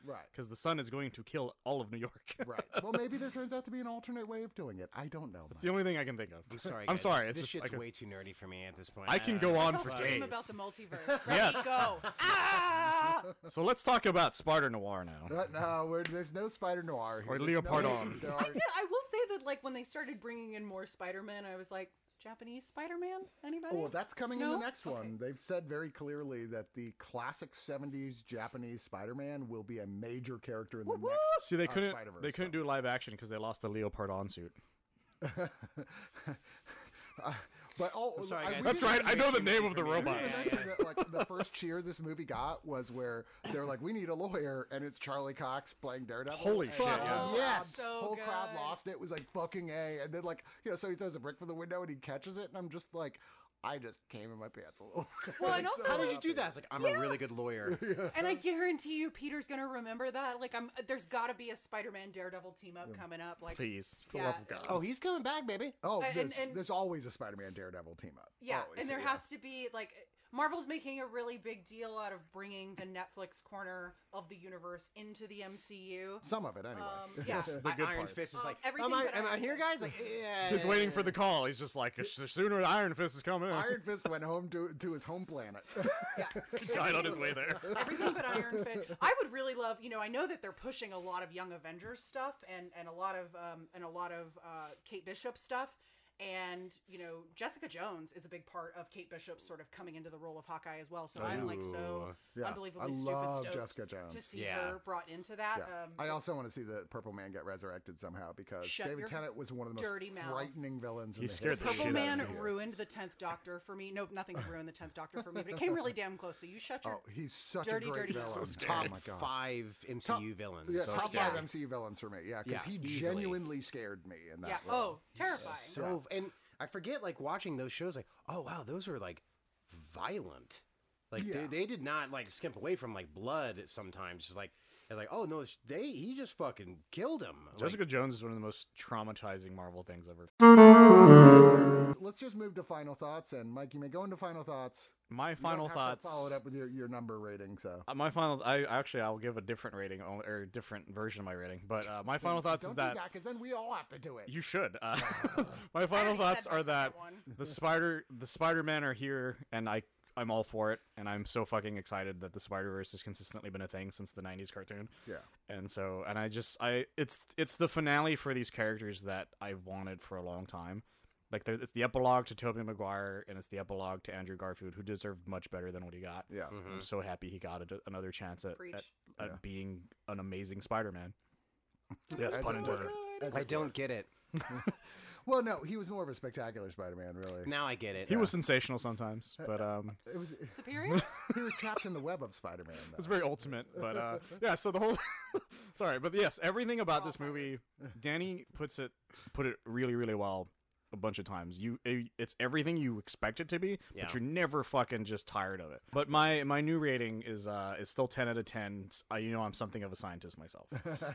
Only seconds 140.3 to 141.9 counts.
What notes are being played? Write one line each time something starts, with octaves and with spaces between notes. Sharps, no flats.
A#3
A3
A#3
F#3
D3
C#3